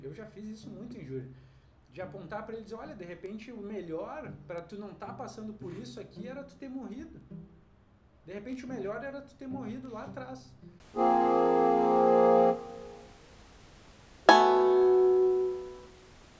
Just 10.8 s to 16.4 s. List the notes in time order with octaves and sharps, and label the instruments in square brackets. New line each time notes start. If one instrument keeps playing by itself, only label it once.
[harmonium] F3 A#3 C4 G#4
[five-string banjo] A3 B3 G#5 [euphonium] F#4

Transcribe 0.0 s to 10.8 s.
Eu já fiz isso muito em júri de apontar para ele dizer, olha, de repente o melhor para tu não estar tá passando por isso aqui era tu ter morrido. De repente o melhor era tu ter morrido lá atrás,